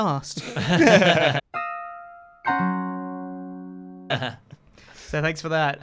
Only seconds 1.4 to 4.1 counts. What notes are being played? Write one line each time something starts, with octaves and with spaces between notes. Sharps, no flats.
F5 D#6 E6 A#6
C#4 F#5 A#5 C6 G6 C#7
F#3